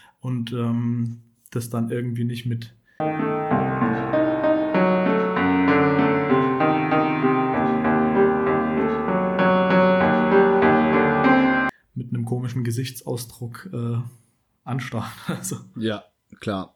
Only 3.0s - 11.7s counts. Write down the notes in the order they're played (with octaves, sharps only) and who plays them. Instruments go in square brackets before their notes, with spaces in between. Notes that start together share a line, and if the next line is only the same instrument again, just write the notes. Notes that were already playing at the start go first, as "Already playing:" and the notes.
Already playing: [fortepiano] D#3 A3
A3
C2
A2
D#4
D#4
F#3
A3
F#2
D3
A3
C3
D#3
D#3
C3
D#2
D#2
G3
D#2
A3
F#3
F#3
F#3
D#2
G3
D#2
D3
C4